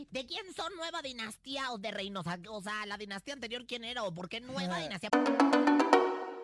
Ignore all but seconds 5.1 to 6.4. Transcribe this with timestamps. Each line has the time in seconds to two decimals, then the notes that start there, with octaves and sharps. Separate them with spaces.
5.13 B3 D4
5.26 A#3 C#4
5.40 C#4 E4
5.53 B3 D4
5.67 D4 F#4
5.80 E4 G4
5.93 F#4 A#4